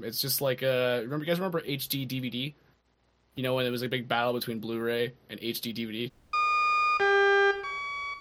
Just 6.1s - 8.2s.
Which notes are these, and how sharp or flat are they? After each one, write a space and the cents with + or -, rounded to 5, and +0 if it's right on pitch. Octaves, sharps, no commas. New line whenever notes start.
D#6 -35
G4 +30
C#6 +40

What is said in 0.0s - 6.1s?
It's just like uh, remember you guys remember HD DVD? You know when there was a big battle between Blu-ray and HD DVD.